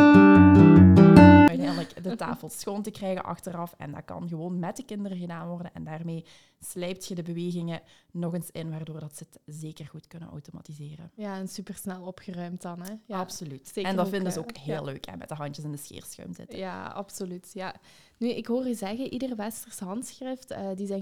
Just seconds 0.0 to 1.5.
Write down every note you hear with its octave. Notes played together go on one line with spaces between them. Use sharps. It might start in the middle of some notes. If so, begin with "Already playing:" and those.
Already playing: D4
G3
F#2
E3 G3
F#2
E3 G3
F#2 D4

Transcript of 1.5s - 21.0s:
uiteindelijk de tafel schoon te krijgen achteraf. En dat kan gewoon met de kinderen gedaan worden. En daarmee slijpt je de bewegingen nog eens in, waardoor dat ze het zeker goed kunnen automatiseren. Ja, en supersnel opgeruimd dan. Hè? Ja, absoluut. en dat vinden ze ook heel leuk, hè, met de handjes in de scheerschuim zitten. Ja, absoluut. Ja. Nu, ik hoor u zeggen, ieder westers handschrift, uh, die zijn